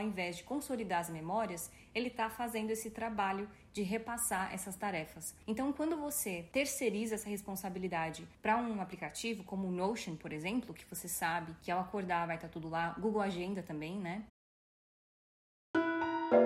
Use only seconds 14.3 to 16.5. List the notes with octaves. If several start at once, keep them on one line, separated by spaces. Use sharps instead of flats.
E4 F#6
A#5
A#3 F4 G4 B4 D5 E5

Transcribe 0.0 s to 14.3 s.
invés de consolidar as memórias, ele está fazendo esse trabalho de repassar essas tarefas. Então, quando você terceiriza essa responsabilidade para um aplicativo como o Notion, por exemplo, que você sabe que ao acordar vai estar tá tudo lá, Google Agenda também, né?